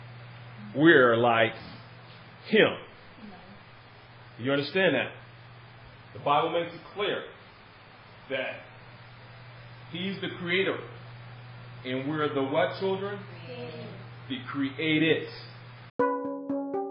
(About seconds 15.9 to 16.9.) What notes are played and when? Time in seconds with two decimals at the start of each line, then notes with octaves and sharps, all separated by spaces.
15.99 C#4 B4
16.25 C#4
16.49 C#4
16.74 G4